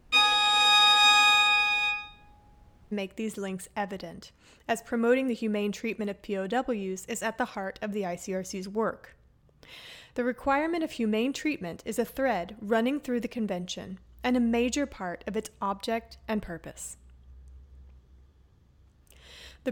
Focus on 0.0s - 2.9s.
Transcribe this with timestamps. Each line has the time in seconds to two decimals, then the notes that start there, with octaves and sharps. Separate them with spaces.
0.13 G#5 D#6